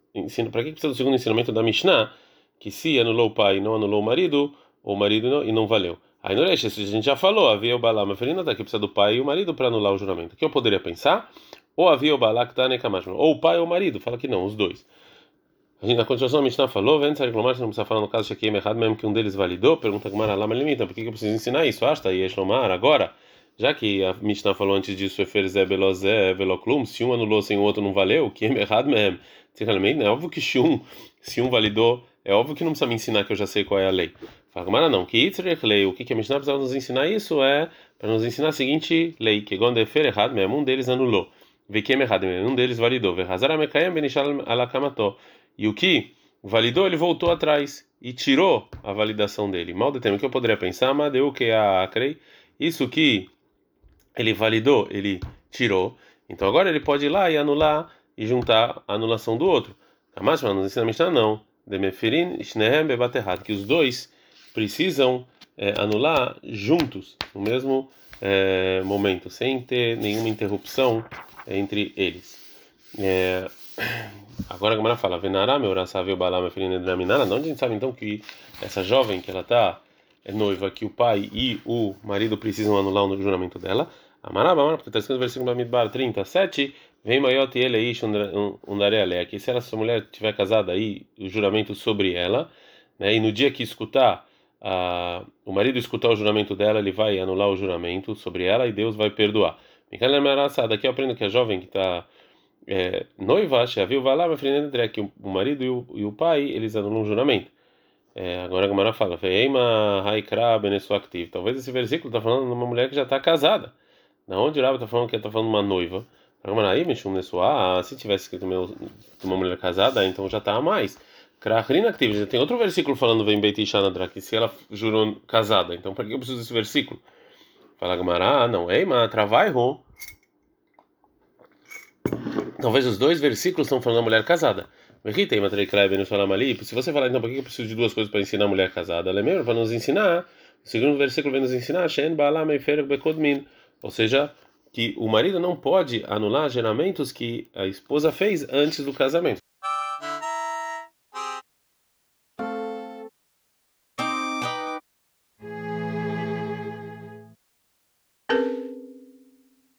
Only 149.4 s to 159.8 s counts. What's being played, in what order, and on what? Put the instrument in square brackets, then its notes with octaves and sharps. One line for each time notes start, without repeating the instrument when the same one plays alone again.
[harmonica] D5 G5 E6
D3 E4
E4 A#5
C4 G4 G#4
[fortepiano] A3 [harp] C4 [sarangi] A4 [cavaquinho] F5
[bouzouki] C4 D#4 [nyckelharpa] D6
[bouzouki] D#4 B4 G5
[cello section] A2 E3 G#4
[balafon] C4 C#4 G#4 A#4 B4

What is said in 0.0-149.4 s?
ensino, para que precisa do segundo ensinamento da Mishnah, que se anulou o pai e não anulou o marido, ou o marido não, e não valeu. Aí no Resh, a gente já falou, havia o Balá Meferina, daqui precisa do pai e o marido para anular o juramento. O que eu poderia pensar? Ou havia o Balá que está ou o pai ou o marido, fala que não, os dois. A gente, na continuação, a Mishnah falou, vendo se reclamar, não precisa falar no caso de errado, mesmo que um deles validou, pergunta que Mara Lama limita, por que, que eu preciso ensinar isso? Ah, está aí, Eshlomar, agora, já que a Mishnah falou antes disso, Eferzé, Belozé, Veloclum, se um anulou sem o outro não valeu, que é errado mesmo. É óbvio que se um, se um validou, é óbvio que não precisa me ensinar que eu já sei qual é a lei. Fala, Mara não, que Itzrech lei, o que, a Mishnah precisava nos ensinar isso é para nos ensinar a seguinte lei, que é errado mesmo, um deles anulou. Vekem errado mesmo, um deles validou. Verhazara mekayem benishal alakamató. E o que validou, ele voltou atrás e tirou a validação dele. Mal de tempo que eu poderia pensar, mas deu que a crei. Isso que ele validou, ele tirou. Então agora ele pode ir lá e anular e juntar a anulação do outro. Mas nos ensina a não. Que os dois precisam é, anular juntos, no mesmo é, momento, sem ter nenhuma interrupção entre eles. É, agora a Gamara fala, Venará, meu raçável balá, minha filha Nedraminara, não a gente sabe então que essa jovem que ela está é noiva, que o pai e o marido precisam anular o juramento dela. Amaraba, porque está escrito no versículo da Midbar 37, vem maior e ele aí, um que se essa mulher tiver casada aí, o juramento sobre ela, né, e no dia que escutar, a, o marido escutar o juramento dela, ele vai anular o juramento sobre ela e Deus vai perdoar. Daqui eu aprendo que a jovem que está é, noiva, viu, vai lá, vai frente que o marido e o, e o pai, eles anulam o juramento. É, agora a Gamara fala. Talvez esse versículo está falando de uma mulher que já está casada. Na onde o Rabi está falando que está falando uma noiva? Aí, Nesuá, se tivesse escrito uma mulher casada, então já está a mais. Krahrin Aktiv, já tem outro versículo falando Vem Beit Ishanadra, que se ela jurou casada. Então, para que eu preciso desse versículo? Fala Gamara, ah, não, Eima, Travaiho. Talvez os dois versículos estão falando da mulher casada. Se você falar, então, por que eu preciso de duas coisas para ensinar a mulher casada? É para nos ensinar. O segundo versículo vem nos ensinar, ou seja, que o marido não pode anular geramentos que a esposa fez antes do casamento.